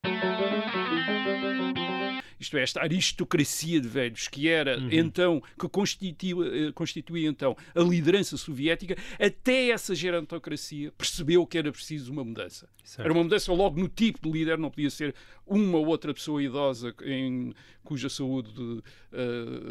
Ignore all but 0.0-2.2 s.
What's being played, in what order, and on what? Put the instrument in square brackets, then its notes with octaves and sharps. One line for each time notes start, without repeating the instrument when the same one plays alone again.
[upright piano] F#3 [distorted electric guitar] A3
[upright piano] F#3
G3
G#3
[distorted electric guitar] A#3
[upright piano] F#3 [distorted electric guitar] A3
[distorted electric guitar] B3
[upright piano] E3
[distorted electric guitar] C4
[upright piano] G#3
G3
G3
F#3
[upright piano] F3 [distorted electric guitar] C4
[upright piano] F#3
G3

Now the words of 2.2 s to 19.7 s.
isto é, esta aristocracia de velhos, que era então, que constituía, eh, constituía então a liderança soviética, até essa gerontocracia percebeu que era preciso uma mudança. Certo. Era uma mudança logo no tipo de líder, não podia ser uma ou outra pessoa idosa em, cuja saúde eh,